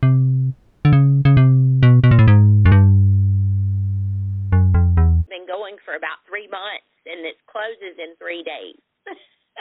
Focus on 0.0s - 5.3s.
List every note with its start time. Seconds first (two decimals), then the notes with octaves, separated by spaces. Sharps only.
0.03 C3
0.85 D3
0.93 C#3
1.25 C#3
1.37 C3
1.83 B2
2.04 B2
2.11 A#2
2.19 A2
2.28 G#2
2.65 F#2
2.72 G2
4.52 F#2
4.74 F2
4.97 E2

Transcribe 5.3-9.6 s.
been going for about three months and it closes in three days.